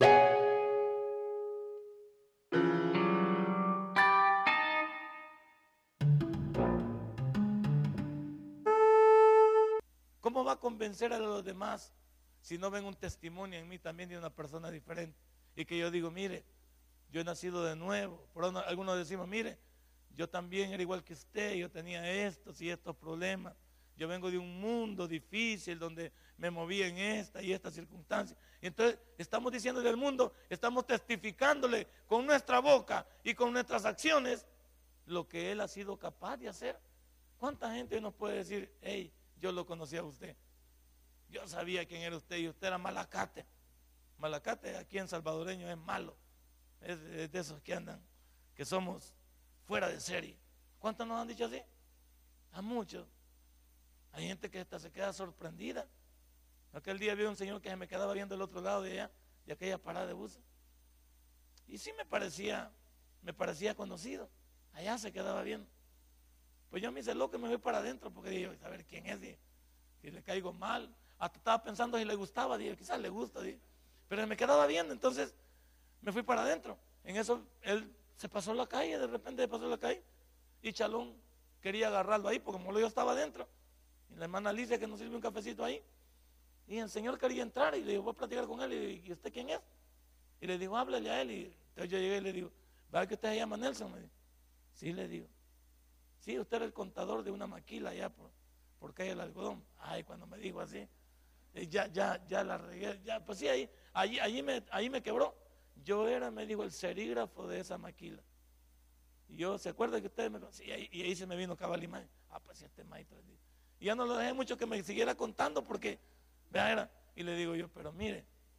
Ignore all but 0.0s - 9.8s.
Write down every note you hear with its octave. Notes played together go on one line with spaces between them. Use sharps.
G#4 C#5 D#5 E5 F#5 G#5
C#3 E3 F3
F#3 G3
G4 B5 A6
D#4 D#5 A5
D3
E4
E1
A#1
A1
C3
G#3
D3
G2
D4
A4